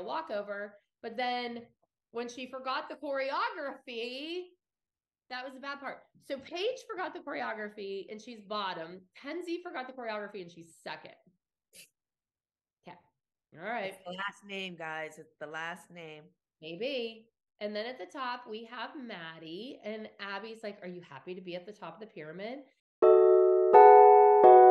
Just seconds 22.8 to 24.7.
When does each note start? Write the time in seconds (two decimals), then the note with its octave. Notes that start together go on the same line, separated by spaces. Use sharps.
23.02 F#4 A4 D#5
23.73 G#4 B4 F#5 A5
24.44 F#4 B4 D#5 F#5